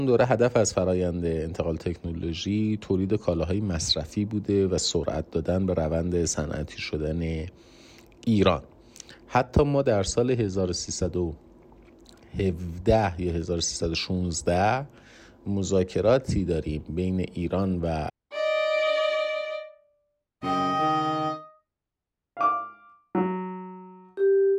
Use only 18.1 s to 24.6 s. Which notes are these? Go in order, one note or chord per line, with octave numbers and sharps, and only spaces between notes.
D5 D#5
F#2 C#3 C4 A4 D#5 G5
D#3
F5 D6
F#3
G4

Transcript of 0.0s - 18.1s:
دوره هدف از فرایند انتقال تکنولوژی تولید کالاهای مصرفی بوده و سرعت دادن به روند صنعتی شدن ایران. حتی ما در سال 1317 یا 1316 مذاکراتی داریم بین ایران و